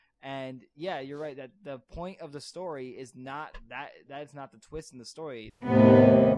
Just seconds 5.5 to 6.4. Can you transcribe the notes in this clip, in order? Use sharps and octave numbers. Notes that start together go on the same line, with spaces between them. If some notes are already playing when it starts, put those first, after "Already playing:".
D#2 A2 C3 B3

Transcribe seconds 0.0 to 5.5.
And yeah, you're right that the point of the story is not that that's not the twist in the story.